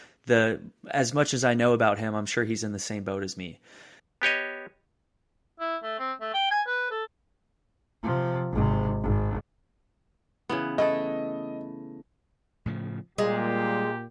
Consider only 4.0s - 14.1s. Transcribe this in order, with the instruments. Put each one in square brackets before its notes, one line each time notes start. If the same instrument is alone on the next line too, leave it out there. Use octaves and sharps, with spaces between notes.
[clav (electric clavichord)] B3 G4 C#5 D#5
[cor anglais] E4
A3
C4
A3
G5
G#5
B4
A4
[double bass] C3 F3
G#1 C3
G#1
[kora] C#3 E3 B3
[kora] A3 E4 A4 [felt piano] D#5
[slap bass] A2 C#3 F3
[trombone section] A#2 [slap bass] G3 [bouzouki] G#3 [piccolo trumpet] G4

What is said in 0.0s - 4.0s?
the as much as I know about him, I'm sure he's in the same boat as me.